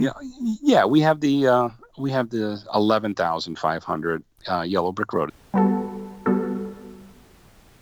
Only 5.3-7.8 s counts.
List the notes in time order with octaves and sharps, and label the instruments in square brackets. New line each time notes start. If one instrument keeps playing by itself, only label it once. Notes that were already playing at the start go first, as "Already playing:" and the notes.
[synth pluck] G3 B3 F#4 A4
G3 B3 F#4 A4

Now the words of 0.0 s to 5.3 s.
Yeah, yeah. We have the uh, we have the eleven thousand five hundred uh, Yellow Brick Road